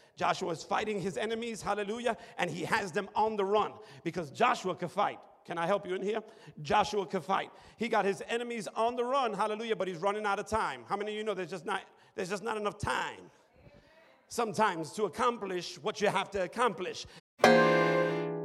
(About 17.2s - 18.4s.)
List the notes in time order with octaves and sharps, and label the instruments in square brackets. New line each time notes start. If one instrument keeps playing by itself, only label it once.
[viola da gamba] E3 D4 F4 [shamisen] A#3 F#5 [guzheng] G4 G#4 [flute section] C5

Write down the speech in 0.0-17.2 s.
Joshua is fighting his enemies, hallelujah, and he has them on the run because Joshua could fight. Can I help you in here? Joshua could fight. He got his enemies on the run, hallelujah, but he's running out of time. How many of you know there's just not, there's just not enough time? Sometimes to accomplish what you have to accomplish.